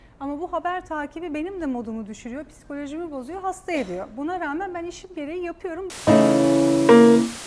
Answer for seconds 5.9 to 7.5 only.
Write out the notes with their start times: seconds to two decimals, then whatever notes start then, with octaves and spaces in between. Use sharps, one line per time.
6.07 C#3 E3 A3 C#4 D#4 E4
6.89 A#3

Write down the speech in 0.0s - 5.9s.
Ama bu haber takibi benim de modumu düşürüyor, psikolojimi bozuyor, hasta ediyor. Buna rağmen ben işim gereği yapıyorum.